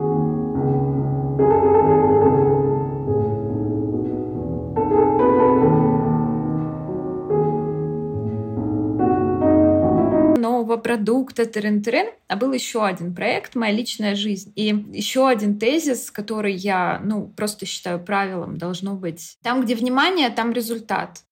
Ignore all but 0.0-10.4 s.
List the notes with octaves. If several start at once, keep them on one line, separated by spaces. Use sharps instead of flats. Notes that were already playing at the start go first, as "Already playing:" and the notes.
Already playing: D#2 F#4 G#4
D#2
C#2
C#2
F#2 G#4
A4
G#4
A4
G#1
G#4
A4
G#4
C#2 A4
G#4
C#2
A2 G#4
B1
B2
E2
B1 A4
G#4
A4
B2 B4
A4
D#2 A4
D#2
D#3
F#3
D#2 G#4
D#2
A2
B1
F#1 F#4
F#1 D#4
A1 F#4
E4
D#4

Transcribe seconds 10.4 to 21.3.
нового продукта, тырын-тырын, а был еще один проект «Моя личная жизнь». И еще один тезис, который я, ну, просто считаю правилом должно быть. Там, где внимание, там результат